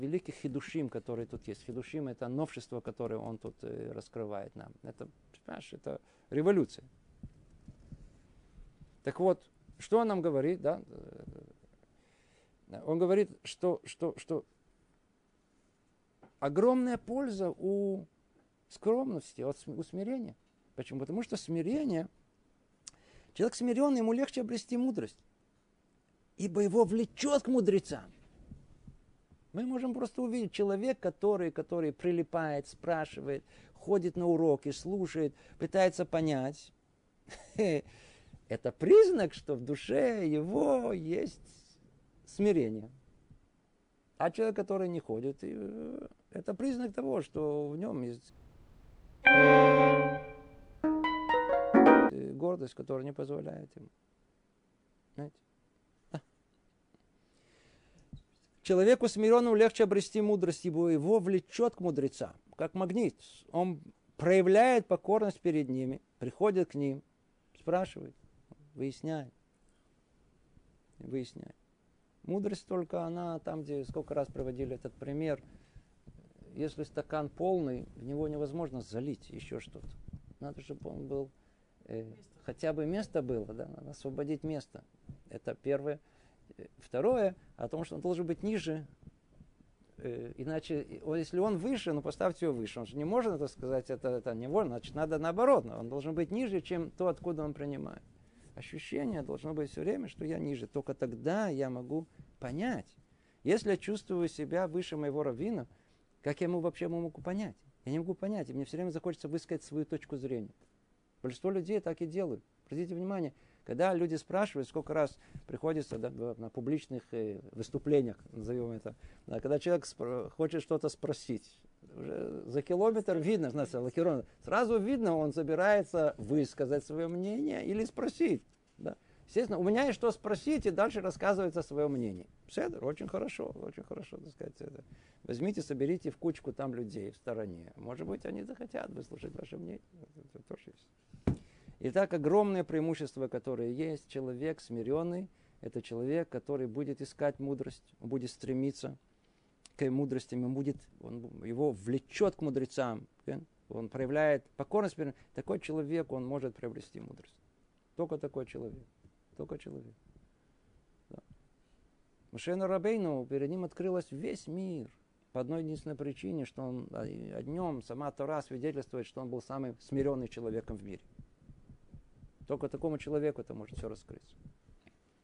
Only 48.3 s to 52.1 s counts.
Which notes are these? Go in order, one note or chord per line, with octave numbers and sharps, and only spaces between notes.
D3 C4 C#4 G5
D#4
B5
B4 A#5
C#5 F5
A3 A#3 C#4 E4 F#4
D#4 G4 A#4 B4 D#5 G5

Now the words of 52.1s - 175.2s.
гордость, которая не позволяет ему. Знаете? Человеку смиренному легче обрести мудрость, ибо его влечет к мудрецам, как магнит. Он проявляет покорность перед ними, приходит к ним, спрашивает, выясняет. Выясняет. Мудрость только она там, где сколько раз проводили этот пример. Если стакан полный, в него невозможно залить еще что-то. Надо, чтобы он был, э, хотя бы место было, да, надо освободить место. Это первое. Второе, о том, что он должен быть ниже, э, иначе, если он выше, ну поставьте его выше. Он же не может это сказать, это, это не невольно, значит, надо наоборот. Он должен быть ниже, чем то, откуда он принимает. Ощущение должно быть все время, что я ниже. Только тогда я могу понять. Если я чувствую себя выше моего раввина, как я ему вообще могу понять? Я не могу понять, и мне все время захочется высказать свою точку зрения. Большинство людей так и делают. Обратите внимание, когда люди спрашивают, сколько раз приходится да, на публичных э, выступлениях, назовем это, да, когда человек спро- хочет что-то спросить, уже за километр видно, знаете, сразу видно, он собирается высказать свое мнение или спросить. Да. Естественно, у меня есть что спросить, и дальше рассказывается свое мнение. Седр, очень хорошо, очень хорошо, так сказать. Это. Возьмите, соберите в кучку там людей в стороне. Может быть, они захотят выслушать ваше мнение. Это тоже есть. Итак, огромное преимущество, которое есть, человек смиренный, это человек, который будет искать мудрость, он будет стремиться к мудрости, он будет, он, его влечет к мудрецам, он проявляет покорность. Такой человек, он может приобрести мудрость. Только такой человек. Только человек. Да. Рабейну, перед ним открылась весь мир. По одной единственной причине, что он о нем, сама Тора свидетельствует, что он был самым смиренным человеком в мире. Только такому человеку это может все раскрыться.